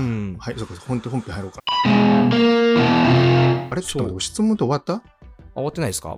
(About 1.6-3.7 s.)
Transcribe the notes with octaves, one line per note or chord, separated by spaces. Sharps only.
B5
B2 G#3
A#3
B2 E3
C3 F4